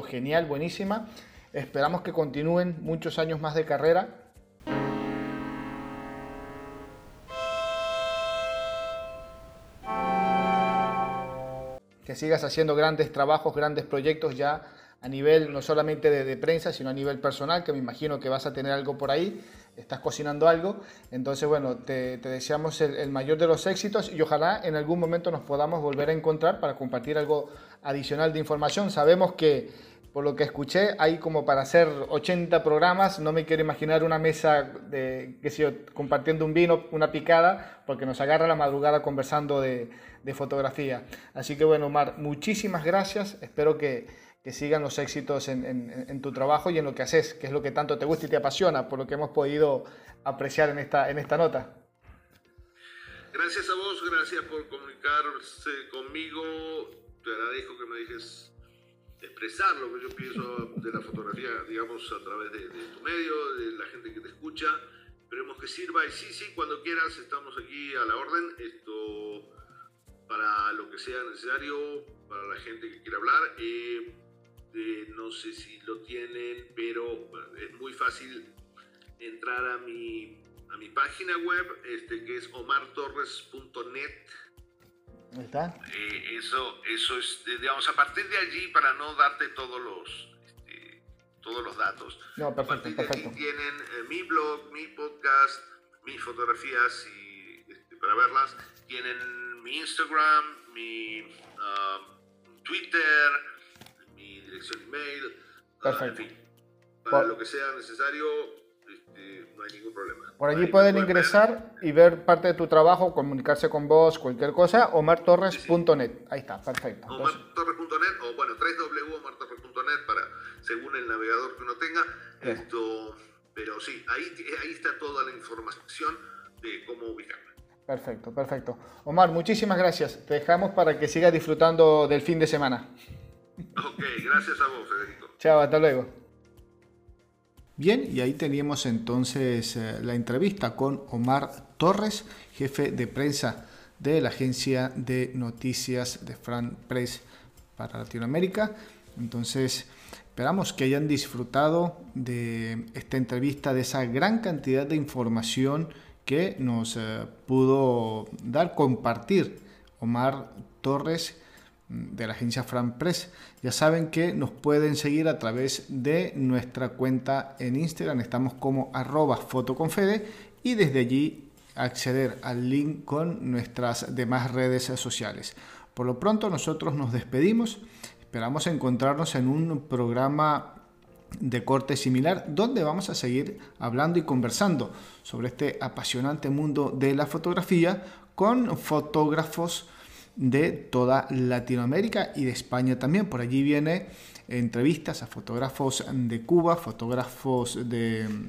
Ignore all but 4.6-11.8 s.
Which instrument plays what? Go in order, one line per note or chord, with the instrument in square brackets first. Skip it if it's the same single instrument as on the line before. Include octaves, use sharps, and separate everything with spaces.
[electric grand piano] C#3 A3 C4 D#4
[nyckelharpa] C5 E5
[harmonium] C3 [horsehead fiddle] F#3 G5 [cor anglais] A3